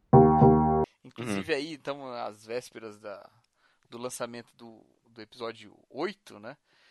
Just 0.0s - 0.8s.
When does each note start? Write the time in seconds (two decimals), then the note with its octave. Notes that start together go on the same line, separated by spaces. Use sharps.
0.13 D#2
0.41 D#2